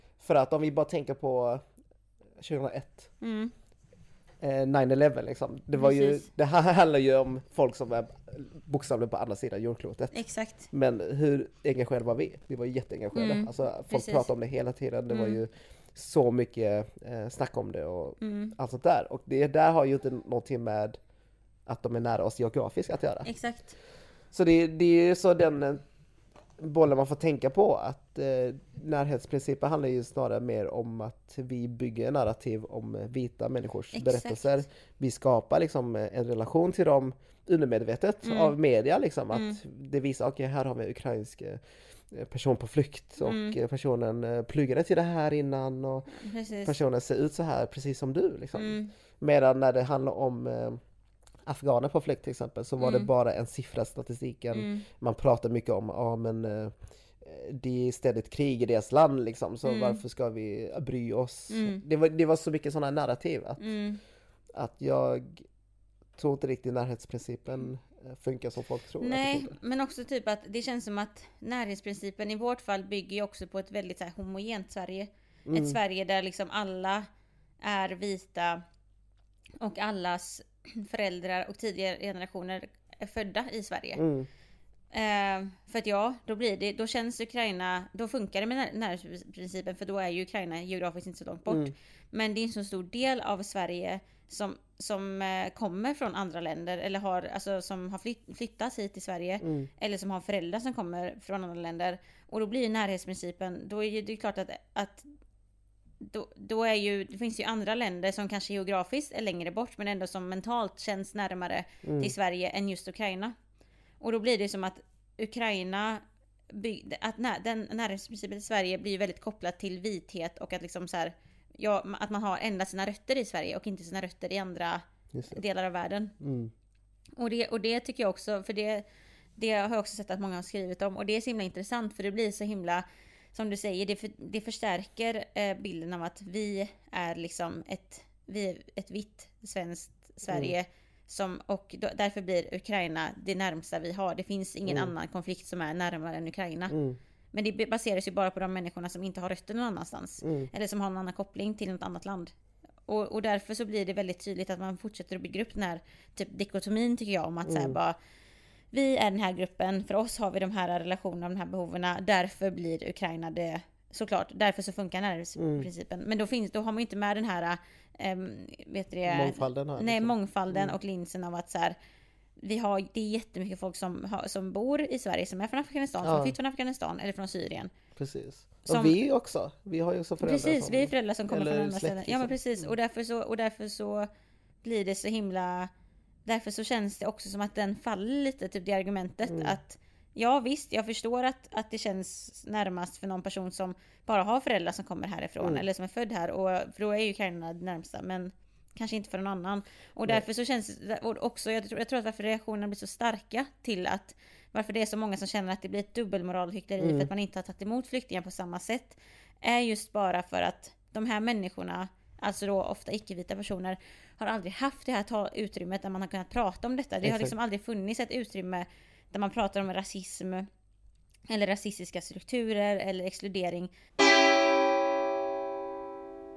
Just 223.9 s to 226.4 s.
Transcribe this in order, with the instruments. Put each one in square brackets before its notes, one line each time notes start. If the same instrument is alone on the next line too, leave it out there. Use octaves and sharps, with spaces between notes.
[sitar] C#4 E4 G4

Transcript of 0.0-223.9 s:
För att om vi bara tänker på 2001 mm, eh, 9-11 liksom. Det, var ju, det här handlar ju om folk som är bokstavligen på andra sidan jordklotet. exakt. Men hur engagerade var vi? Vi var ju jätteengagerade. Mm, Alltså, folk precis. pratade om det hela tiden. Det var Mm. ju så mycket eh, snack om det och Mm, allt sånt där. Och det där har ju inte någonting med att de är nära oss geografiskt att göra. exakt. Så det, det är ju så den bollen man får tänka på att eh, närhetsprincipen handlar ju snarare mer om att vi bygger en narrativ om vita människors Exakt. berättelser. Vi skapar liksom eh, en relation till dem undermedvetet Mm. av media liksom. Mm. Att det visar, okej här har vi en ukrainsk eh, person på flykt och Mm. eh, personen pluggade till det här innan och Precis. personen ser ut så här precis som du liksom. Mm, Medan när det handlar om afghaner på flykt till exempel så var det Mm. bara en siffra i statistiken. mm, Man pratar mycket om, ja men eh, det är ständigt krig i deras land liksom, så Mm. varför ska vi bry oss? Mm. Det, var, det var så mycket sådana narrativ att, mm. att jag tror inte riktigt närhetsprincipen eh, funkar som folk tror det Nej, men också typ att det känns som att närhetsprincipen i vårt fall bygger ju också på ett väldigt så här homogent Sverige. Mm. Ett Sverige där liksom alla är vita och allas föräldrar och tidigare generationer är födda i Sverige. Mm. Eh, för att ja, då blir det, då känns Ukraina, då funkar det med när- närhetsprincipen för då är ju Ukraina geografiskt inte så långt bort. Mm. Men det är en så stor del av Sverige som, som eh, kommer från andra länder eller har, alltså, som har flytt, flyttat hit till Sverige. Mm. Eller som har föräldrar som kommer från andra länder. Och då blir ju närhetsprincipen, då är ju- det är klart att, att då, då är ju, det finns ju andra länder som kanske geografiskt är längre bort men ändå som mentalt känns närmare Mm. till Sverige än just Ukraina. Och då blir det som att Ukraina bygg, att när, den närhetsprincipen i Sverige blir väldigt kopplad till vithet och att liksom så här, ja, att man har endast sina rötter i Sverige och inte sina rötter i andra delar av världen. Mm. Och, det, och det tycker jag också, för det, det har jag också sett att många har skrivit om och det är så himla intressant för det blir så himla som du säger, det, för, det förstärker eh, bilden av att vi är liksom ett, vi är ett vitt svenskt Sverige. Mm. Som, och då, därför blir Ukraina det närmsta vi har. Det finns ingen mm. annan konflikt som är närmare än Ukraina. Mm. Men det baseras ju bara på de människorna som inte har rötter någon annanstans. Mm. Eller som har någon annan koppling till något annat land. Och, och, därför så blir det väldigt tydligt att man fortsätter att bygga upp den här typ dikotomin tycker jag om att mm. så här bara vi är den här gruppen, för oss har vi de här relationerna, de här behoven, därför blir Ukraina det Såklart, därför så funkar närhetsprincipen. Mm. Men då, finns, då har man ju inte med den här, ähm, vet det, mångfalden. Här, nej, liksom. mångfalden mm. och linsen av att så här, vi har, det är jättemycket folk som, som bor i Sverige som är från Afghanistan, ja. som flytt från Afghanistan eller från Syrien. Precis. Som, och vi också. Vi har ju också föräldrar Precis, som, vi är föräldrar som kommer från andra ställen. Ja men liksom. precis. Mm. Och, därför så, och därför så blir det så himla... Därför så känns det också som att den faller lite, typ det argumentet mm. att Ja visst, jag förstår att, att det känns närmast för någon person som bara har föräldrar som kommer härifrån mm. eller som är född här och för då är ju Ukraina det närmsta men kanske inte för någon annan. Och Nej. därför så känns det också, jag tror, jag tror att varför reaktionerna blir så starka till att varför det är så många som känner att det blir ett dubbelmoral och hyckleri mm. för att man inte har tagit emot flyktingar på samma sätt är just bara för att de här människorna alltså då ofta icke-vita personer, har aldrig haft det här utrymmet där man har kunnat prata om detta. Det Exakt. har liksom aldrig funnits ett utrymme där man pratar om rasism eller rasistiska strukturer eller exkludering